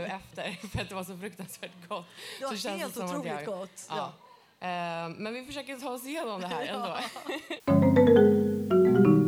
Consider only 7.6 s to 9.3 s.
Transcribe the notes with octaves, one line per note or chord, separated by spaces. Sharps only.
G2 D3 F3 G#3 C#4 C#5
C4 C5
B3 B4
A#3 A#4
G#3 G#4
F#3 F#4
B2 G#3 B3
G3 G4
D#3 D#4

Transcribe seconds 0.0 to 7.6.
efter, för att det var så fruktansvärt gott. Det var så känns helt som att otroligt jag, gott. Ja. Eh, men vi försöker ta oss igenom det här ändå.